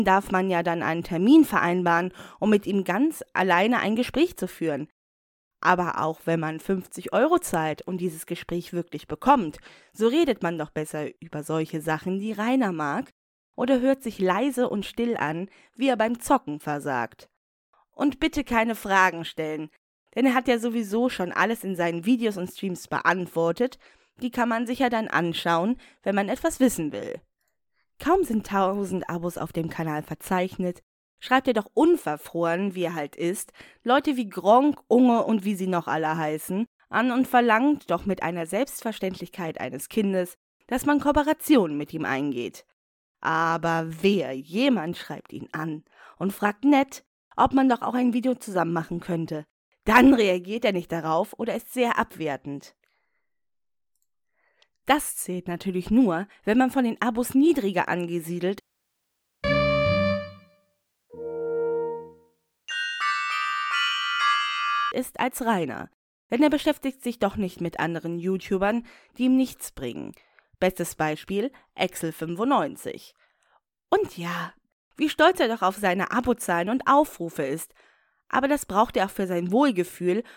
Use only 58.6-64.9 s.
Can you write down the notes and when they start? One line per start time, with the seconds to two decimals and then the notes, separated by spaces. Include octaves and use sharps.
59.44 C2 C#3 D5
59.86 G2 F3 G3
61.13 E2 A#4
62.68 F#6 G6 A#6 F7
63.00 D6 E6 G6 A6 B6 C#7
63.30 D#6 D7 G7
63.71 C#6 F6 A6 B6 D#7 F#7
64.19 C#6 D6 G#6 B6 C7 D#7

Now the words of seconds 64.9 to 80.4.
ist als Rainer, denn er beschäftigt sich doch nicht mit anderen YouTubern, die ihm nichts bringen. Bestes Beispiel Excel95. Und ja, wie stolz er doch auf seine Abozahlen und Aufrufe ist. Aber das braucht er auch für sein Wohlgefühl